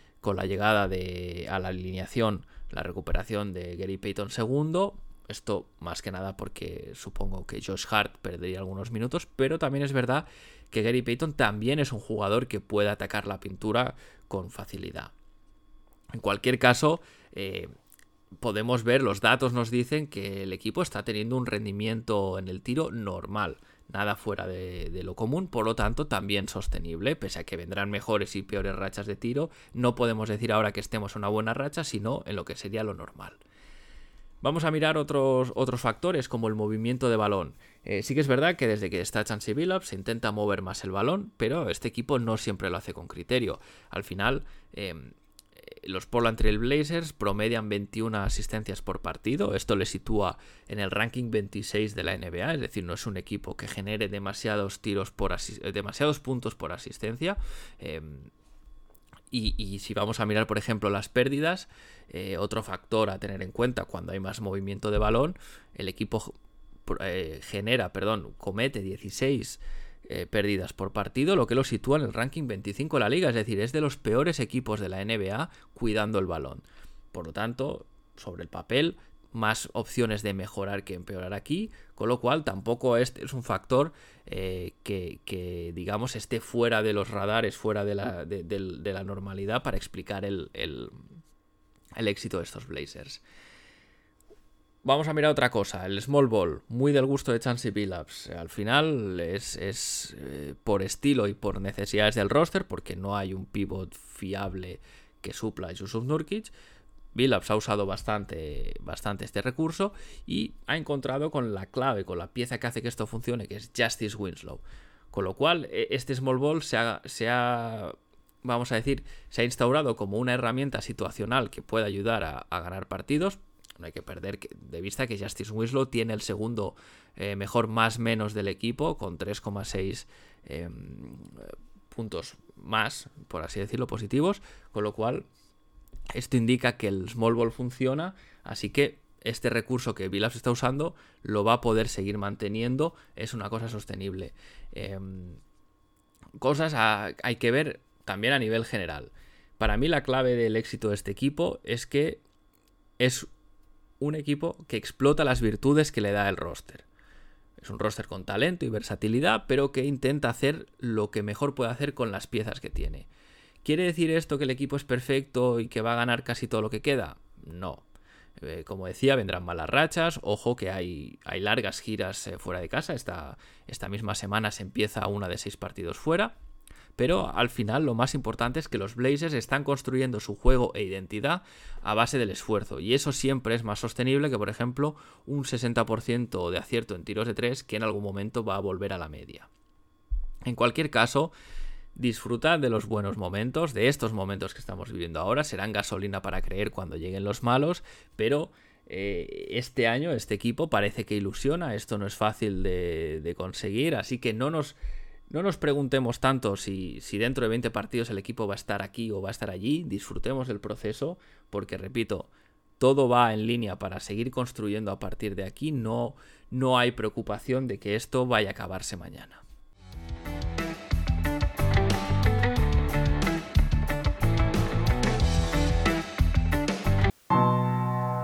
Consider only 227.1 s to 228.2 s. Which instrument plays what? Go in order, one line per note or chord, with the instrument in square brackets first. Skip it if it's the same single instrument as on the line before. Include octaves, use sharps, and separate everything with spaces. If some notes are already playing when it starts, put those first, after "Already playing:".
[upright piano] B2 F#3 A5 C6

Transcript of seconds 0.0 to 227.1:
con la llegada de, a la alineación, la recuperación de Gary Payton segundo. Esto más que nada porque supongo que Josh Hart perdería algunos minutos, pero también es verdad Gary Payton también es un jugador que puede atacar la pintura con facilidad. En cualquier caso, eh, podemos ver, los datos nos dicen que el equipo está teniendo un rendimiento en el tiro normal, nada fuera de, lo común, por lo tanto también sostenible, pese a que vendrán mejores y peores rachas de tiro, no podemos decir ahora que estemos en una buena racha, sino en lo que sería lo normal. Vamos a mirar otros, otros factores como el movimiento de balón. Eh, sí que es verdad que desde que está Chansey Billups se intenta mover más el balón, pero este equipo no siempre lo hace con criterio. Al final, em, los Portland Trail Blazers promedian 21 asistencias por partido. Esto le sitúa en el ranking 26 de la NBA, es decir, no es un equipo que genere demasiados tiros por eh, demasiados puntos por asistencia. Em, y, si vamos a mirar, por ejemplo, las pérdidas, eh, otro factor a tener en cuenta cuando hay más movimiento de balón, el equipo eh, genera, perdón, comete 16 eh, pérdidas por partido, lo que lo sitúa en el ranking 25 de la liga, es decir, es de los peores equipos de la NBA cuidando el balón. Por lo tanto, sobre el papel, más opciones de mejorar que empeorar aquí, con lo cual tampoco este es un factor eh, que, digamos, esté fuera de los radares, fuera de la, de, la normalidad para explicar el, el, el, éxito de estos Blazers. Vamos a mirar otra cosa, el small ball, muy del gusto de Chansey Billups. Al final es, es eh, por estilo y por necesidades del roster, porque no hay un pivot fiable que supla a Yusuf Nurkic, Billups ha usado bastante, bastante este recurso y ha encontrado con la clave, con la pieza que hace que esto funcione, que es Justice Winslow. Con lo cual, e, este small ball se ha, vamos a decir, se ha instaurado como una herramienta situacional que puede ayudar a, ganar partidos. No hay que perder de vista que Justice Winslow tiene el segundo eh, mejor más menos del equipo con 3,6 em, puntos más, por así decirlo, positivos. Con lo cual, esto indica que el small ball funciona, así que este recurso que Billups está usando lo va a poder seguir manteniendo, es una cosa sostenible. Em, cosas hay que ver también a nivel general. Para mí la clave del éxito de este equipo es que es un equipo que explota las virtudes que le da el roster. Es un roster con talento y versatilidad, pero que intenta hacer lo que mejor puede hacer con las piezas que tiene. ¿Quiere decir esto que el equipo es perfecto y que va a ganar casi todo lo que queda? No. Eh, como decía, vendrán malas rachas. Ojo que hay, largas giras eh, fuera de casa. Esta, esta misma semana se empieza una de seis partidos fuera. Pero al final lo más importante es que los Blazers están construyendo su juego e identidad a base del esfuerzo. Y eso siempre es más sostenible que, por ejemplo, un 60% de acierto en tiros de tres que en algún momento va a volver a la media. En cualquier caso, Disfrutad de los buenos momentos, de estos momentos que estamos viviendo ahora. Serán gasolina para creer cuando lleguen los malos, pero eh, este año este equipo parece que ilusiona. Esto no es fácil de, conseguir, así que no nos, no nos preguntemos tanto si, si, dentro de 20 partidos el equipo va a estar aquí o va a estar allí. Disfrutemos del proceso, porque repito, todo va en línea para seguir construyendo a partir de aquí. No, no hay preocupación de que esto vaya a acabarse mañana.